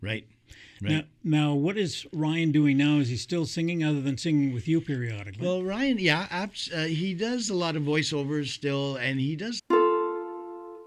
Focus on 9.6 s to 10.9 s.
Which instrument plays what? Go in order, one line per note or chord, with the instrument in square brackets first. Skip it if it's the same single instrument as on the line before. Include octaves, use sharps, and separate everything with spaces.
[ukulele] F4 A4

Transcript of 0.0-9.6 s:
right, Now, right. now, what is Ryan doing now? Is he still singing other than singing with you periodically? Well, Ryan, yeah, abs- uh, he does a lot of voiceovers still, and he does